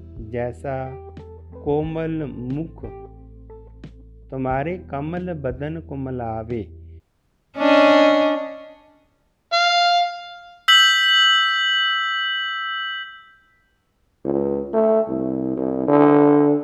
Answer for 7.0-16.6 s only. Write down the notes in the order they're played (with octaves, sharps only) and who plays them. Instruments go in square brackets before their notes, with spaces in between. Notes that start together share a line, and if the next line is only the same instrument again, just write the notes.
[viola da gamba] C#4 D4 D#5
[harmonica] F5
[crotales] E6 G6 B6 F#7
[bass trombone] C#2
A3
C2
C2
D3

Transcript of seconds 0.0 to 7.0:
जैसा कोमल मुख, तुम्हारे कमल बदन कोमलावे